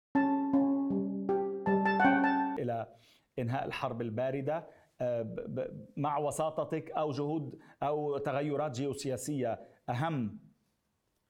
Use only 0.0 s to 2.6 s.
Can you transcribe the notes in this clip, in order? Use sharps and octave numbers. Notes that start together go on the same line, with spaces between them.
C#4 A5
C#4
G3
G4
G3 A5
A5
F#5
C#4 G5
A5